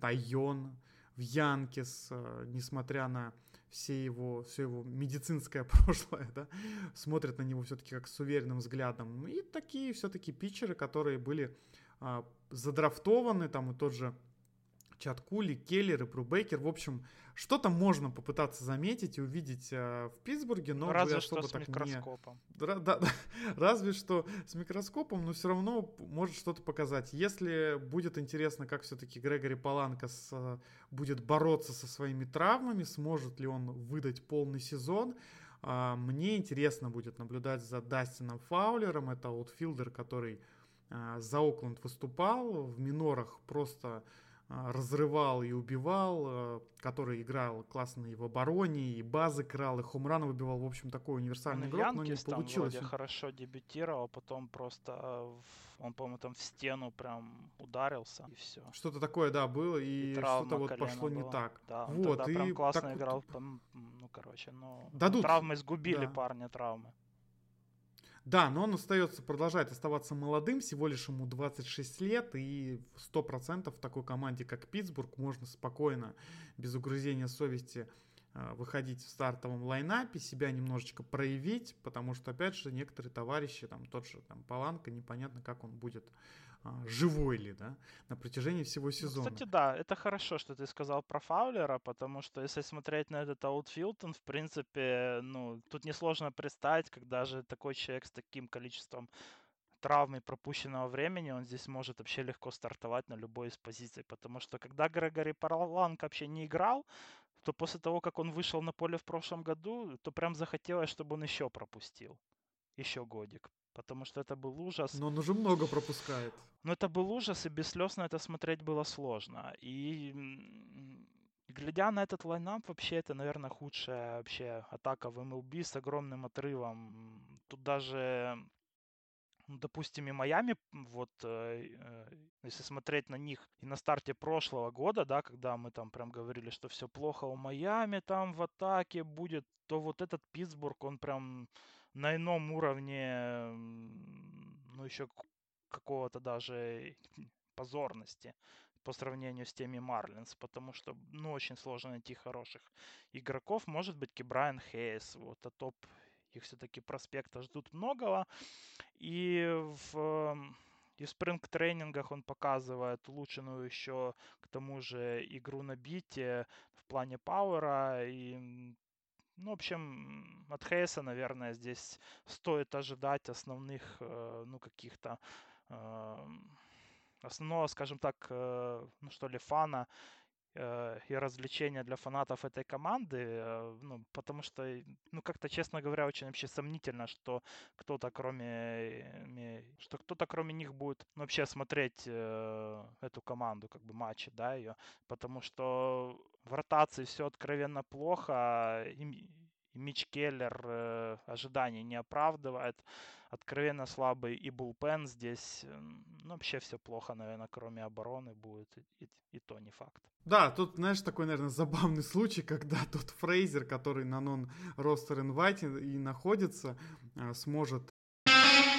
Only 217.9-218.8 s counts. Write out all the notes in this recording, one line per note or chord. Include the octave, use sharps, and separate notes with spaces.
C4
C#4